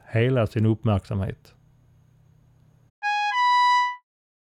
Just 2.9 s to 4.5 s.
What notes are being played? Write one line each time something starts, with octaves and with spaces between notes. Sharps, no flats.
G#5
B5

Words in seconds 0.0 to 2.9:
hela sin uppmärksamhet.